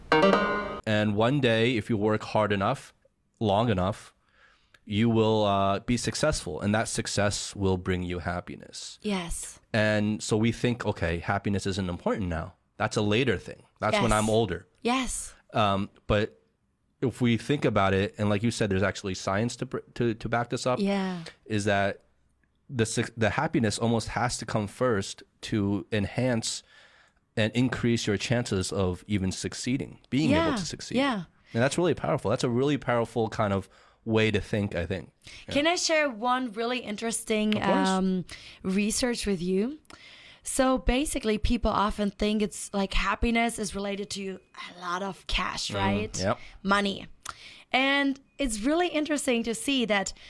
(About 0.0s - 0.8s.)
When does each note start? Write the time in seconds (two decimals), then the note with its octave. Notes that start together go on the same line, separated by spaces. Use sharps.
0.12 D#3
0.22 G3
0.33 G#3